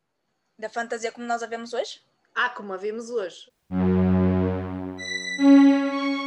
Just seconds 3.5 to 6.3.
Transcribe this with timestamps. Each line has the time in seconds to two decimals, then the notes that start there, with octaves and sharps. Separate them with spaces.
3.70 F#2
4.96 B6
5.37 C#4
5.90 C#6